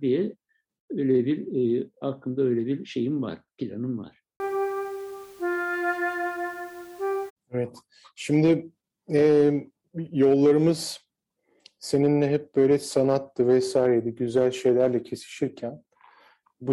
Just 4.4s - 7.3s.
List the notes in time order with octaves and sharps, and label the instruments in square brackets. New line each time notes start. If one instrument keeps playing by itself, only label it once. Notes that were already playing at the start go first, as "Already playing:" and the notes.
Already playing: [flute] G4
F4
G4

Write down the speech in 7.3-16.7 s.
Evet. Şimdi e, yollarımız seninle hep böyle sanattı vesaireydi, güzel şeylerle kesişirken bu